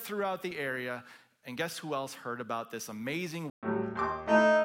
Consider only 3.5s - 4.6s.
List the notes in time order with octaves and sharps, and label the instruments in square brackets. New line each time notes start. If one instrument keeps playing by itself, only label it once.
[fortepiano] A2 F#3 G3
D#2 C6 D6
[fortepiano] A3 E4 [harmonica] D#4